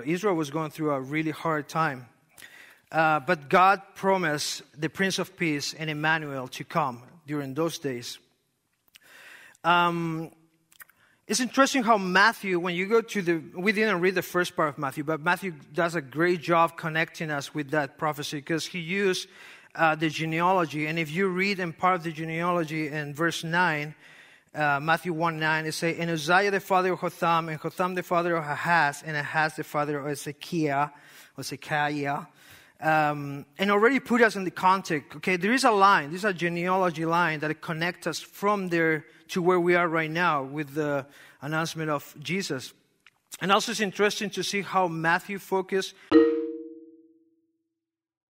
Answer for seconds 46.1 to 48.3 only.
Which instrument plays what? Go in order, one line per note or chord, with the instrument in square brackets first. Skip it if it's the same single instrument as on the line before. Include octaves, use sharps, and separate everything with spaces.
[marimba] D#4 E4 A#4